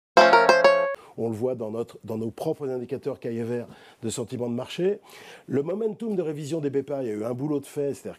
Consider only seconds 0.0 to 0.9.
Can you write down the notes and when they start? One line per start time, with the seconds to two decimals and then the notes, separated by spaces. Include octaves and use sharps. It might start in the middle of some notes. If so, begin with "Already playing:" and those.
0.17 F3 A3 C#4 C5
0.33 A#4
0.49 C5
0.64 C#5